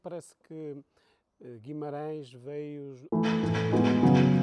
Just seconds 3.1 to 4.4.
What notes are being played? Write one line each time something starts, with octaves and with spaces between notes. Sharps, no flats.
E3 A3 E4
A2 E3 A3
E3 G#3 B3 F#4
C#3 F#3 B3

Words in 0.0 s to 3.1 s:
parece que eh, Guimarães veio,